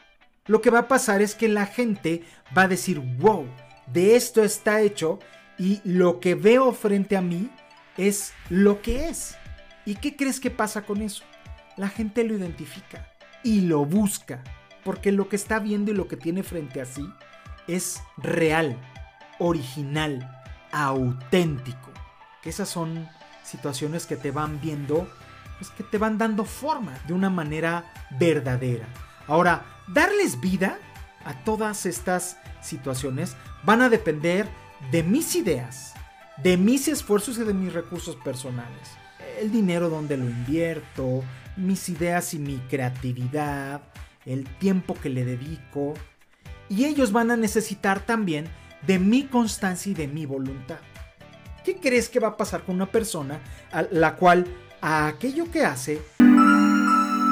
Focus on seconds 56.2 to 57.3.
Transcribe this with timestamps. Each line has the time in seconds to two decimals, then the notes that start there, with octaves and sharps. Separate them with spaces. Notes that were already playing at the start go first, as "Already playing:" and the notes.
Already playing: G#3 B3 D4
56.37 E6
56.47 F6
56.87 E6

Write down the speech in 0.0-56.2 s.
Lo que va a pasar es que la gente va a decir, wow, de esto está hecho y lo que veo frente a mí es lo que es. ¿Y qué crees que pasa con eso? La gente lo identifica y lo busca, porque lo que está viendo y lo que tiene frente a sí es real, original, auténtico. Esas son situaciones que te van viendo, pues que te van dando forma de una manera verdadera. Ahora, darles vida a todas estas situaciones van a depender de mis ideas, de mis esfuerzos y de mis recursos personales. El dinero donde lo invierto, mis ideas y mi creatividad, el tiempo que le dedico. Y ellos van a necesitar también de mi constancia y de mi voluntad. ¿Qué crees que va a pasar con una persona a la cual a aquello que hace